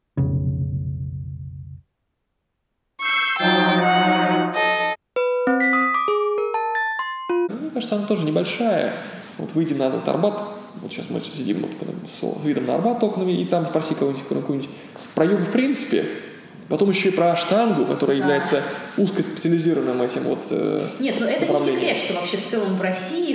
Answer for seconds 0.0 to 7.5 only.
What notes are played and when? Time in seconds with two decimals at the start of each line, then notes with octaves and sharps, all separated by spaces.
0.17 F1 B1 C#3
3.01 C#6 E6 G6 C7
3.39 F3 F#3 D#4 G5 A6
3.83 F#5
4.55 A4 D#5
5.16 B4
5.47 C4
5.60 B6
5.73 D#6
5.94 D6
6.08 G#4
6.38 A#4
6.54 A5
6.75 A6
6.99 C6
7.30 F4